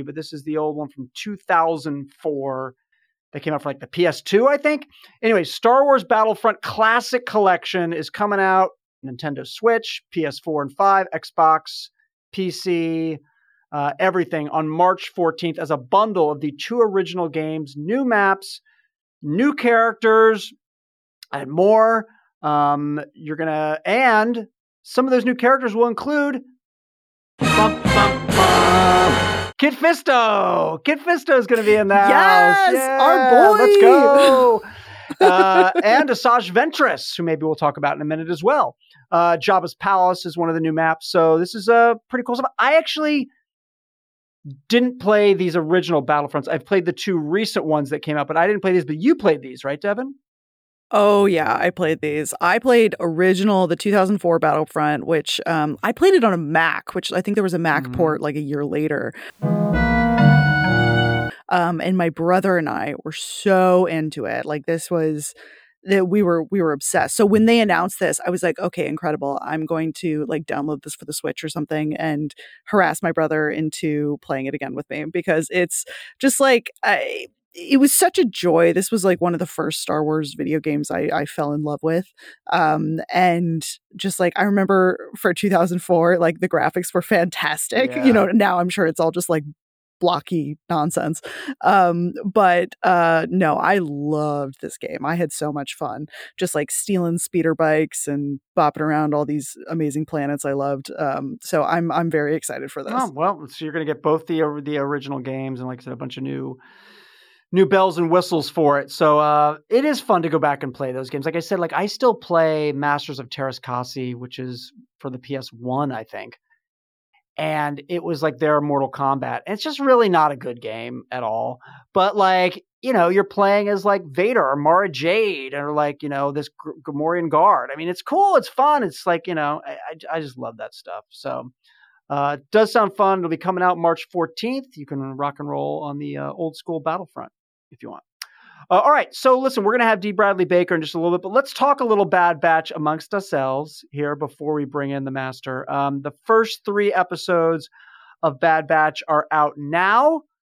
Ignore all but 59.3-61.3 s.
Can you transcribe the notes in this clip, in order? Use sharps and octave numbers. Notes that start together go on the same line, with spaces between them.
E3 F3 G#3 B3
B1 A#3 B4 E5 F#6 C7
D#2 D3 G3 G#3 F#5
A#2 F#3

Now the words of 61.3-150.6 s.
Um, and my brother and I were so into it. Like this was that we were we were obsessed. So when they announced this, I was like, okay, incredible. I'm going to like download this for the Switch or something and harass my brother into playing it again with me because it's just like I it was such a joy. This was like one of the first Star Wars video games I, I fell in love with. Um, and just like I remember for 2004, like the graphics were fantastic. Yeah. You know, now I'm sure it's all just like blocky nonsense. Um, but uh no, I loved this game. I had so much fun just like stealing speeder bikes and bopping around all these amazing planets I loved. Um, so I'm I'm very excited for this. Oh, well, so you're going to get both the the original games and, like I said, a bunch of new new bells and whistles for it. So uh, it is fun to go back and play those games. Like I said, like I still play Masters of Teräs Käsi, which is for the PS1, I think. And it was like their Mortal Kombat. And it's just really not a good game at all. But like, you know, you're playing as like Vader or Mara Jade or like, you know, this G- Gamorrean guard. I mean, it's cool. It's fun. It's like, you know, I, I, I just love that stuff. So uh, it does sound fun. It'll be coming out March 14th. You can rock and roll on the uh, old school Battlefront if you want. Uh, all right. So listen, we're going to have Dee Bradley Baker in just a little bit, but let's talk a little Bad Batch amongst ourselves here before we bring in the master. Um, the first three episodes of Bad Batch are out now.